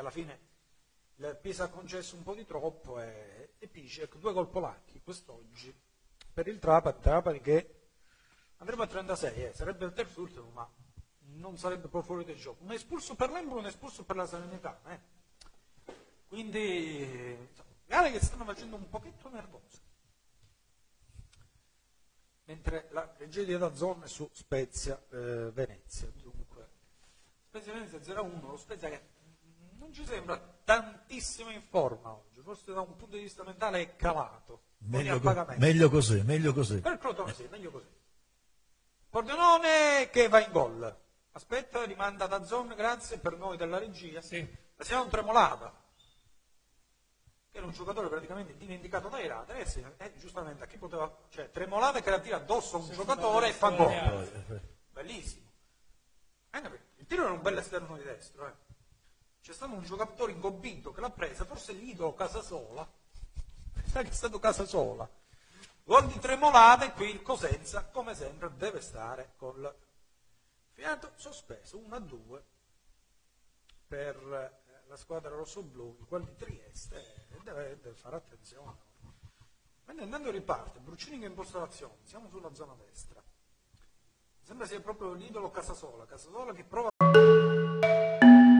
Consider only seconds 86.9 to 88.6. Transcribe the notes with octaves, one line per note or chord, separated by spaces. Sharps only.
E3
A4
E5
B3